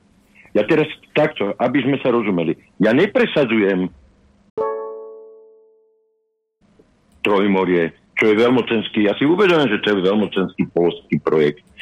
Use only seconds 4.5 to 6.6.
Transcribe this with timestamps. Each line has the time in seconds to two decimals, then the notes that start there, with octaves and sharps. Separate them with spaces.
4.58 A4 C#5